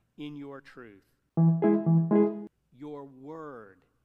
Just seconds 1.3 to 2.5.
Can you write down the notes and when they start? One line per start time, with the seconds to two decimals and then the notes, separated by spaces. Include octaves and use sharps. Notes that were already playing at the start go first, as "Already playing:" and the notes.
1.37 E3
1.62 G#3 E4 G#4
1.86 E3
2.11 G#3 E4 G#4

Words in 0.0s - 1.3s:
in your truth.